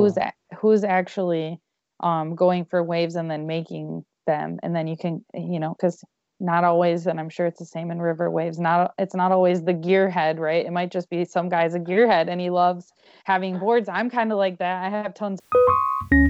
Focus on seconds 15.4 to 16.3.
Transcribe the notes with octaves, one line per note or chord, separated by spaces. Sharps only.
B4 D#6
C6 C#6 D#6
D2 C#4 A#6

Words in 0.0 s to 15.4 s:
who's who's actually um, going for waves and then making them? And then you can you know because not always and i'm sure it's the same in river waves not it's not always the gearhead right? It might just be some guy's a gearhead and he loves having boards. I'm kind of like that. I have tons